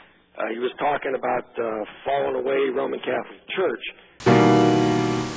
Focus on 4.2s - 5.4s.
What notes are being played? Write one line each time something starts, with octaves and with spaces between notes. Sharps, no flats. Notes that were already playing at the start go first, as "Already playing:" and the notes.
B2 D#3 E3 G3 A#3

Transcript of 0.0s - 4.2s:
uh, he was talking about uh, fallen away Roman Catholic Church.